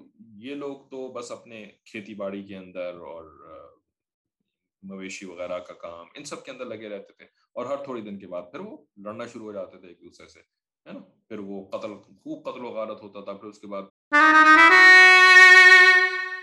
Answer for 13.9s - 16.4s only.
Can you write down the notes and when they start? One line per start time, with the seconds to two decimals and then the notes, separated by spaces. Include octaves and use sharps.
14.13 D4
14.20 D#4
14.33 D#4
14.44 D#4
14.57 E4
14.70 F#4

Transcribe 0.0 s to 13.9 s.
یہ لوگ تو بس اپنے کھیتی باڑی کے اندر اور مویشی وغیرہ کا کام، ان سب کے اندر لگے رہتے تھے، اور ہر تھوڑی دن کے بعد پھر وہ لڑنا شروع ہو جاتے تھے ایک دوسرے سے۔ ہے نا؟ پھر وہ قتل، خوب قتل و غارت ہوتا تھا، پھر اس کے بعد